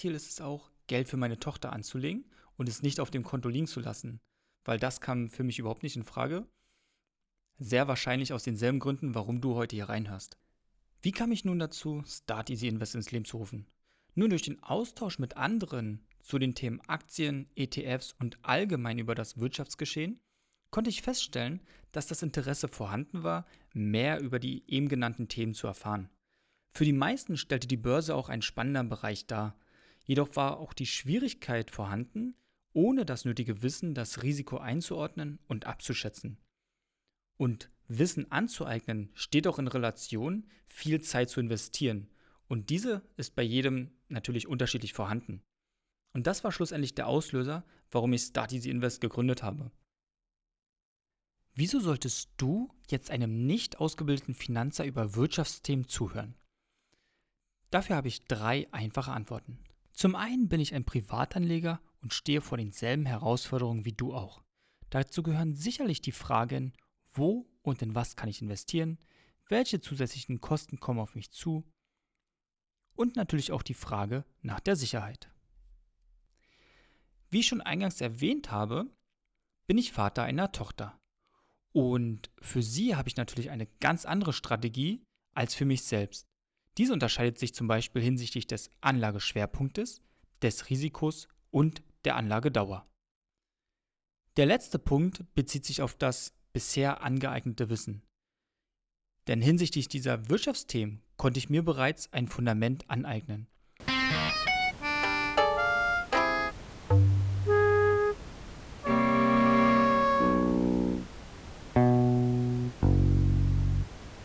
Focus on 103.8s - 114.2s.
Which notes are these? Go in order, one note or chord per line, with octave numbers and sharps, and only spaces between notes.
C4
D#3 A#3
D#5
F#5
D4
G3
G#4 A4 D5
F5
C4 E4 G4 G#4
G2
G#4
C3 G3 A#3 C#5
B1
B2
F#1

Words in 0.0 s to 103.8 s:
Ziel ist es auch, Geld für meine Tochter anzulegen und es nicht auf dem Konto liegen zu lassen, weil das kam für mich überhaupt nicht in Frage. Sehr wahrscheinlich aus denselben Gründen, warum du heute hier reinhörst. Wie kam ich nun dazu, Start Easy Invest ins Leben zu rufen? Nur durch den Austausch mit anderen zu den Themen Aktien, ETFs und allgemein über das Wirtschaftsgeschehen konnte ich feststellen, dass das Interesse vorhanden war, mehr über die eben genannten Themen zu erfahren. Für die meisten stellte die Börse auch ein spannender Bereich dar, jedoch war auch die Schwierigkeit vorhanden, ohne das nötige Wissen das Risiko einzuordnen und abzuschätzen. Und Wissen anzueignen steht auch in Relation, viel Zeit zu investieren. Und diese ist bei jedem natürlich unterschiedlich vorhanden. Und das war schlussendlich der Auslöser, warum ich Start Easy Invest gegründet habe. Wieso solltest du jetzt einem nicht ausgebildeten Finanzer über Wirtschaftsthemen zuhören? Dafür habe ich drei einfache Antworten. Zum einen bin ich ein Privatanleger und stehe vor denselben Herausforderungen wie du auch. Dazu gehören sicherlich die Fragen, wo und in was kann ich investieren? Welche zusätzlichen Kosten kommen auf mich zu? Und natürlich auch die Frage nach der Sicherheit. Wie ich schon eingangs erwähnt habe, bin ich Vater einer Tochter. Und für sie habe ich natürlich eine ganz andere Strategie als für mich selbst. Diese unterscheidet sich zum Beispiel hinsichtlich des Anlageschwerpunktes, des Risikos und der Anlagedauer. Der letzte Punkt bezieht sich auf das bisher angeeignete Wissen. Denn hinsichtlich dieser Wirtschaftsthemen konnte ich mir bereits ein Fundament aneignen.